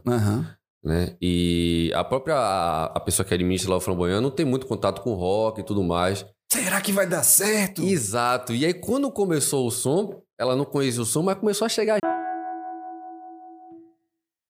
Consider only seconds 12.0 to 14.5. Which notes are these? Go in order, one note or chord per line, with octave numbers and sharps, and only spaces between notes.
E4 F#5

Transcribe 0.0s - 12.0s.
Aham. né? E a própria a pessoa que administra lá o Flamboyant não tem muito contato com rock e tudo mais. Será que vai dar certo? Exato. E aí, quando começou o som, ela não conhecia o som, mas começou a chegar